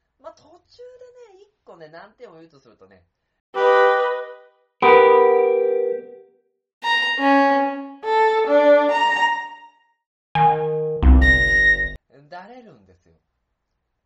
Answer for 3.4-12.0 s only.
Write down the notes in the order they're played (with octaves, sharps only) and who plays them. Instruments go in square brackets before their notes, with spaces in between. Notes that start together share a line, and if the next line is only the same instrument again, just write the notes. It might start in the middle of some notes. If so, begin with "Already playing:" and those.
[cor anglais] G4 [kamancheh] B4 D#5
[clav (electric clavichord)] B3 [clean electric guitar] G4 A#4
[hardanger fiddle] A#5
C#4
[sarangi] A4
D4
A#5
[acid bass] D#3 [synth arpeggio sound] G#5
[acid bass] G1 [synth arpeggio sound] C2
[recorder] A#6